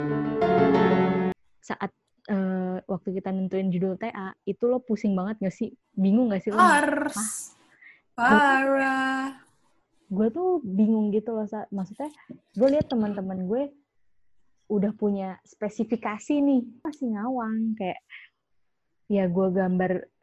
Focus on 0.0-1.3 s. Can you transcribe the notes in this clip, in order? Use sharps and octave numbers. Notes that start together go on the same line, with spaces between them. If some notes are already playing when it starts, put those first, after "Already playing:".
Already playing: D3
A3
A3
F#3 F4 F5
C#3 A3 A4
F#3 A3 A4
F#3
F#3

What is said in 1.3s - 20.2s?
saat eh, waktu kita nentuin judul TA, itu lo pusing banget gak sih? Bingung gak sih lo? Ars. parah Gue tuh bingung gitu loh. Sa. Maksudnya gue lihat teman-teman gue udah punya spesifikasi nih. Masih ngawang. Kayak ya gue gambar